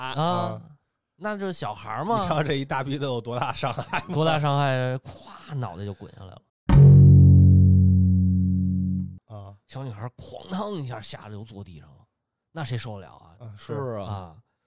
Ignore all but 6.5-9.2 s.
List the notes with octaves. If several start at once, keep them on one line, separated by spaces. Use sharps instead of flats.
F#2 C#3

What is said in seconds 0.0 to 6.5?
啊！那这小孩嘛你知道这一大逼得有多大伤害多大伤害？咵，脑袋就滚下来了。